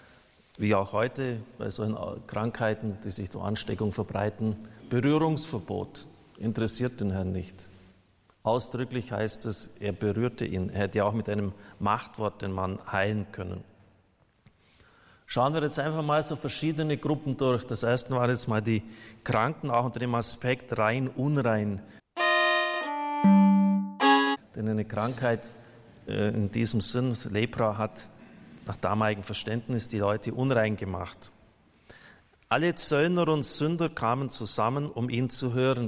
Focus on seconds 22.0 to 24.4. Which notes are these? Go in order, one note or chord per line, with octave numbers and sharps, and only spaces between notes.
F4 D#5
D4
G3
C#4 G#4 B5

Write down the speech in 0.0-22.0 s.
wie auch heute bei solchen Krankheiten, die sich durch Ansteckung verbreiten, Berührungsverbot interessiert den Herrn nicht. Ausdrücklich heißt es, er berührte ihn. Er hätte ja auch mit einem Machtwort den Mann heilen können. Schauen wir jetzt einfach mal so verschiedene Gruppen durch. Das erste war jetzt mal die Kranken, auch unter dem Aspekt rein, unrein.